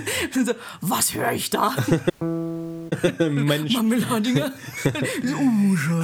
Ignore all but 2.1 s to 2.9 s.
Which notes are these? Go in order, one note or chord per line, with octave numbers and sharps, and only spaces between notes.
E3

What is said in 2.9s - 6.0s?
Mensch. Marmeladinger. uh, Scheiße.